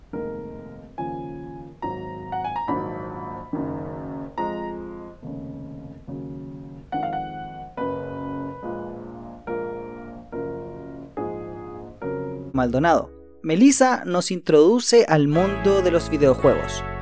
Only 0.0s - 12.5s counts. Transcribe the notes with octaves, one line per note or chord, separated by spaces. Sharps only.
F1 D#2 D#3 G#3 A#4
D#2 C#3 F3 G#5
G#1 G#2 F#3 A#5
F#5
G#5
A#5
A#1 G#2 D#3 F#3 B5
F#1 F#2 D#3
F2 F3 G#3 A#5
F1 D#2 C#3
D#2 C#3 F#3
F2 D#3 G#3 F#5
F5
F#5
F#1 F#2 C#3 B4
A#1 A#2 G#3
A#1 A#2 G#3 A#4
F#1 F#2 F3 A#4
A#1 G#2 F3 G#3 G#4
F2 C#3 F#3 A#4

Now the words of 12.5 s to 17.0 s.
Maldonado. Melissa nos introduce al mundo de los videojuegos